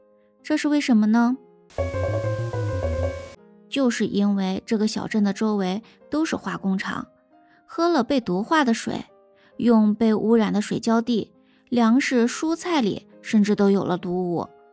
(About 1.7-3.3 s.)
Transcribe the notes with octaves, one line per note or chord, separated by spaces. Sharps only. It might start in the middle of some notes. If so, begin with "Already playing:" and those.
F2 C#5
F#2 C5
C#5
G#2
C#5
A2 C5
A#2
A2 B4
G#2
F#2 C5
E2 C#5
C5
F2 C#5